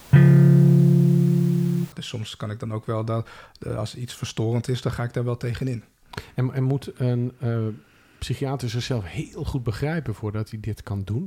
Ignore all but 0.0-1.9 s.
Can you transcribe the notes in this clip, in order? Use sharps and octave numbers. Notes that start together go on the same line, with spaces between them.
C#3 F3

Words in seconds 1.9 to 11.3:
Dus soms kan ik dan ook wel, dat, als iets verstorend is, dan ga ik daar wel tegenin. En, en moet een uh, psychiater zichzelf heel goed begrijpen voordat hij dit kan doen?